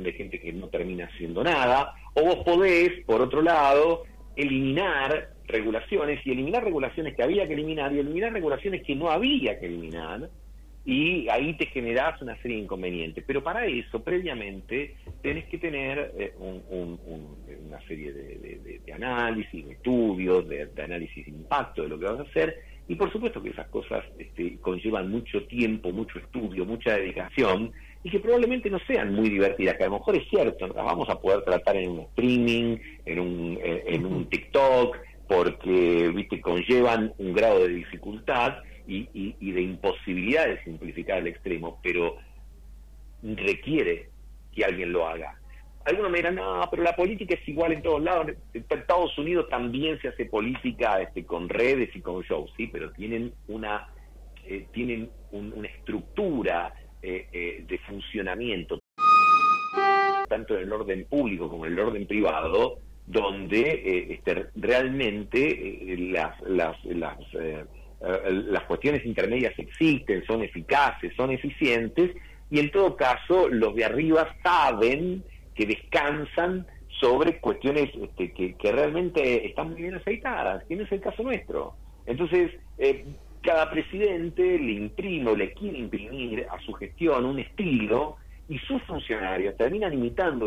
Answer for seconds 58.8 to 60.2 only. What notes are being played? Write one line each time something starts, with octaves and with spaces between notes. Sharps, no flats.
D#6
G4